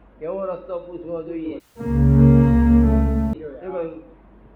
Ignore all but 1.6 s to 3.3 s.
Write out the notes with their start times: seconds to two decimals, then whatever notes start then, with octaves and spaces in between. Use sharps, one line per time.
1.79 C#2 C#3 A#3
2.16 A#3
2.53 C#2 C#3
2.89 A3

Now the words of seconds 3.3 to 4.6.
શું કહ્યું?